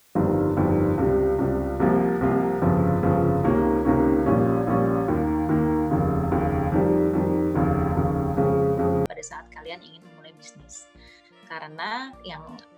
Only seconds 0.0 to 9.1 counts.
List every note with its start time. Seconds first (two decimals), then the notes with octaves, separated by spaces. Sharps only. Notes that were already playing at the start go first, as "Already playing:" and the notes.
0.15 G1 F2 D#3 G3
0.57 G1 F2 D#3 G3
0.98 C#2 C3 G3
1.38 C#2 C3 G3
1.80 C2 C3 F3 A#3 F4
2.21 C2 C3 F3 A#3 F4
2.62 G1 F2 C#3 F3
3.03 G1 F2 C#3 F3
3.44 C#2 C3 D#3 A#3 C#4
3.85 C#2 C3 D#3 A#3 C#4
4.26 A#1 A#2 G3 C#4
4.67 A#1 A#2 G3 C#4
5.08 D#2 D#3 A#3
5.49 D#2 D#3 A#3
5.90 F1 D#2 C#3
6.32 F1 D#2 C#3
6.72 F2 D#3 G3
7.13 F2 D#3 G3
7.54 F1 D#2 C#3
7.95 F1 D#2 C#3
8.37 F2 C#3 G#3
8.77 F2 C#3 G#3